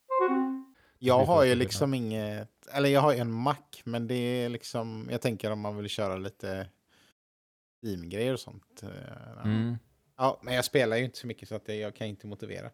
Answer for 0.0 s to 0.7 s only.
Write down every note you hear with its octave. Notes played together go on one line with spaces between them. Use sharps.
C5
F#4
C4